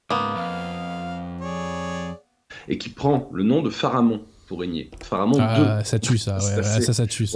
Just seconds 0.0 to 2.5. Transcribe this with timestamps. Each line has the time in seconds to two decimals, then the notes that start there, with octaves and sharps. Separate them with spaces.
0.10 C#2 G#2 A#3 B3
0.35 F2 F5
1.41 G#4 C#5 D5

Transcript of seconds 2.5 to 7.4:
et qui prend le nom de Pharamond pour régner. Pharamond Ah, II. ça tue ça, ouais, Ça, ça, ça tue ça.